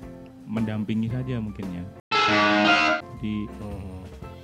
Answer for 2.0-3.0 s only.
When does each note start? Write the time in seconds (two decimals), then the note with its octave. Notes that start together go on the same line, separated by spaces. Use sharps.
2.12 G#4 A4
2.28 G#2
2.65 D#4 F5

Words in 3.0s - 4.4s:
Jadi Mhm.